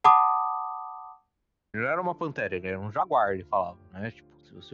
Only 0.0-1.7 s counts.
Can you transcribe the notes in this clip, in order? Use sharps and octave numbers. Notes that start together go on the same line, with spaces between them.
F#5 A5 B5 D6 D#6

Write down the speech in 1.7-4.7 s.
não era uma pantera, ele era um jaguar, ele falava, né? Tipo, se você